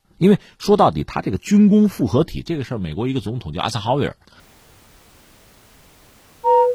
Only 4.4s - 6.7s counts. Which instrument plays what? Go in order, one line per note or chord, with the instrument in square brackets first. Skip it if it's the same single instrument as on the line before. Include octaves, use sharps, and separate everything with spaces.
[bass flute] B4 [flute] A#5